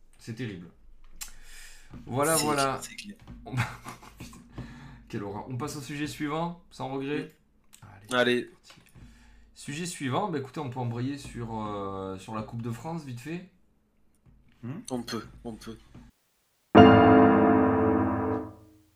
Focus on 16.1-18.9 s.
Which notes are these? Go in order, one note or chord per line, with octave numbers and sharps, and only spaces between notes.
G#1 F2 A2 F5 F7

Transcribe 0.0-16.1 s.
C'est terrible. Voilà, voilà. Quelle horreur. On passe au sujet suivant, sans regret Allez. Allez, Sujet suivant, bah écoutez, on peut embrayer sur, euh, sur la Coupe de France, vite fait. on peut, on peut.